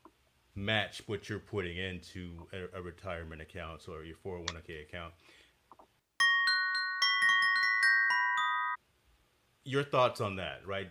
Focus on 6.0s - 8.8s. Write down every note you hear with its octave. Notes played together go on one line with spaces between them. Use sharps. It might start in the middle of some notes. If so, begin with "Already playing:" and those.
C#6 A#6
F#6
F#6
C#6 B6
A#6
C#6
A#6
F#6
B6
G6 A#6
B5
D#6